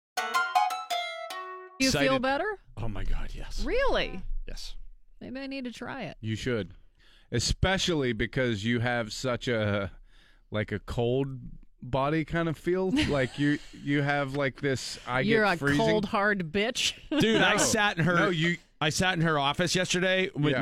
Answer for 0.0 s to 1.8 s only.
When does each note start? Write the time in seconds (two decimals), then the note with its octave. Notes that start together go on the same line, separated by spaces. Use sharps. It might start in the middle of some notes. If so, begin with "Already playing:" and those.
0.17 A3 A#3 F#5
0.34 F#4 C6 F6
0.55 F#5 G#5 C6 D#6
0.70 E6
0.90 E5 F5
1.30 F#4